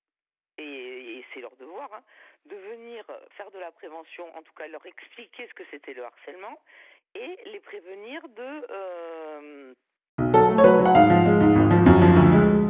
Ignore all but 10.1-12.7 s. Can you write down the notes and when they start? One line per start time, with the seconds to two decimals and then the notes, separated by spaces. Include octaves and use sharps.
10.18 B1
10.33 F#3 A4
10.49 A3
10.58 C#5
10.64 F#3 B4
10.79 F#3
10.85 F#5
10.95 G#2 F5
11.10 F3
11.25 G#3
11.41 G#2
11.56 G#1
11.71 F3
11.86 F#2
12.02 F3
12.17 D2
12.32 G#3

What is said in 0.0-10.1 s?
et, c'est leur devoir, hein, de venir faire de la prévention, en tout cas leur expliquer ce que c'était le harcèlement et les prévenir de, euh,